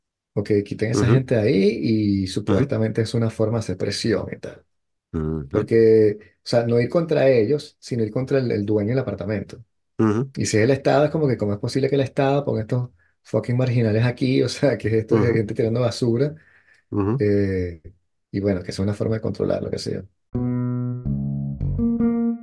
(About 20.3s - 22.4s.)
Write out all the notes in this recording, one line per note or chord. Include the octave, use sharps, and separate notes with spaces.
B2
C#2
F#1
A#3
A#3